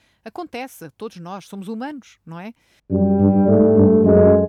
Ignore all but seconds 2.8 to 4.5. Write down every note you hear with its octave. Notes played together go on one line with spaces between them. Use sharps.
F#2 G3
G2
G#2 A3
G2
F#2 G#3